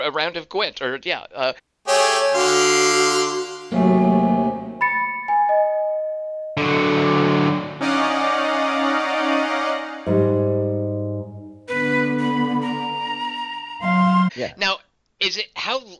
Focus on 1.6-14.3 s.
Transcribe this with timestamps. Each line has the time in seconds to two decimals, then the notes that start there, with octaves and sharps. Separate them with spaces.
1.87 A3 G4 G#4 C#5
2.34 D3 F#4 F5 C6
3.72 D#2 C3 F#3 A3 A#3 C#4 G#4
4.81 B5 A6 C#7
5.28 G#5
5.49 D#5
6.57 D3 F#3
6.70 C#7
7.81 C#4 D#4 D5 D#5 F5 F#5
10.07 G#2 G3
11.68 D3 B3 B4
12.19 B5
12.62 A#5
13.81 F#3 F5 C6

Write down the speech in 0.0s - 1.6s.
a round of Gwent, or yeah. Uh,